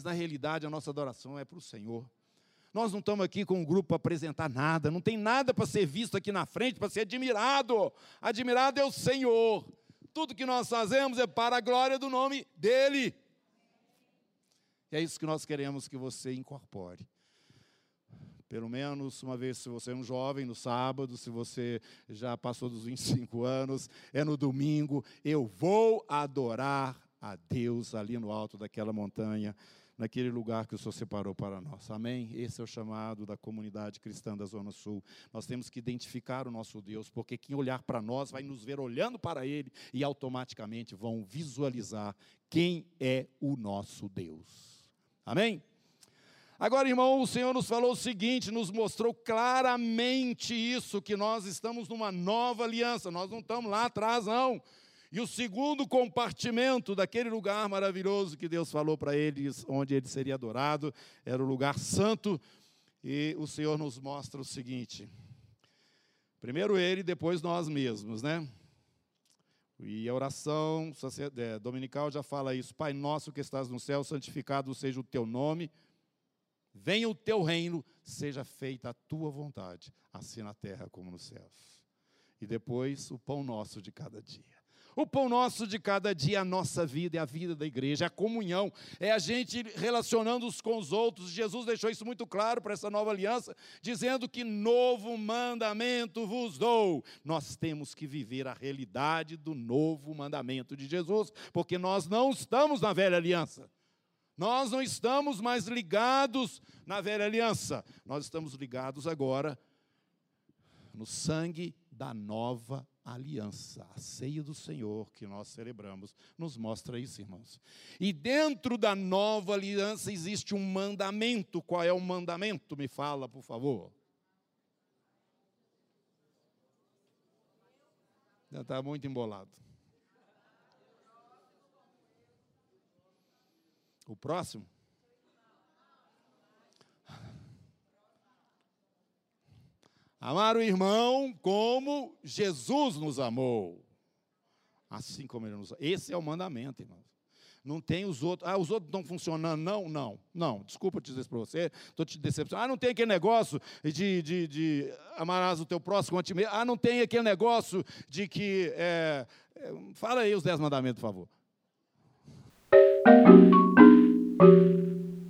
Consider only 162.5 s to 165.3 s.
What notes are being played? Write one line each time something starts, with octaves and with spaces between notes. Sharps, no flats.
G4 C#5 D#5
A3 B3 A#4 D#5 F5
F#3 A#3 C4 D#4 F#4 G4
C#6
B3 D4 D#4 G#4
F3 F#4 G4